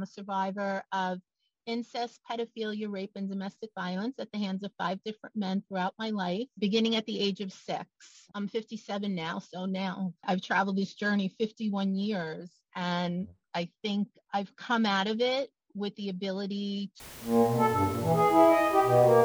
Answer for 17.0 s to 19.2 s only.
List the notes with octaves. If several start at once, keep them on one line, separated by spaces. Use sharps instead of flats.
A#2
B2
A4
G2
A#2
E3
G#4
E4
D#5
G4
B2
A#3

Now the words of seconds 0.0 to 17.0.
a survivor of incest, pedophilia, rape, and domestic violence at the hands of five different men throughout my life, beginning at the age of six. I'm 57 now, so now I've traveled this journey 51 years, and I think I've come out of it with the ability